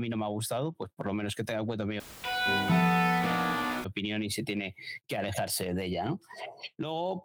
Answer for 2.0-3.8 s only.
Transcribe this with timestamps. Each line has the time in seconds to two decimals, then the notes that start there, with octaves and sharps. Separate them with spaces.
2.25 B4 F#5
2.46 G2 C3 D#3
2.69 F3 B3 A4 E5
3.23 B2 F#3 A#3 D4 D#4